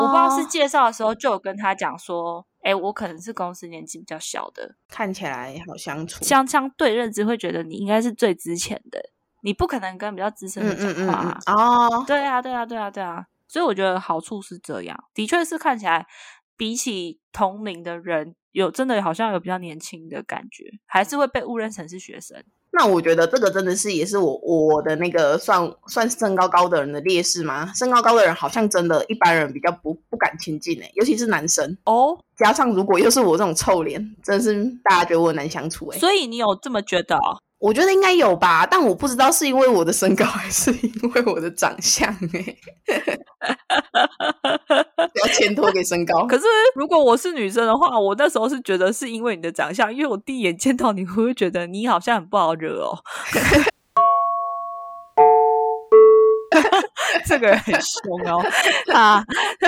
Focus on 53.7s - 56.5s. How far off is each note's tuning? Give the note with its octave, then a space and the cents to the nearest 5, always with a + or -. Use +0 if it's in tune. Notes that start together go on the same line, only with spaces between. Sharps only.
F5 -25 C#6 +0
A4 +10 F#5 -25 A5 +0
A4 -10 C#6 +15